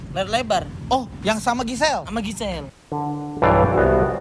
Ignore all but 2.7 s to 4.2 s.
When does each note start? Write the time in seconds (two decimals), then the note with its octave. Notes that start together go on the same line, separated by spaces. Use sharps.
2.92 D3
3.42 B1 G2 E3 D5 F5 G5
3.74 C2 B3 F#4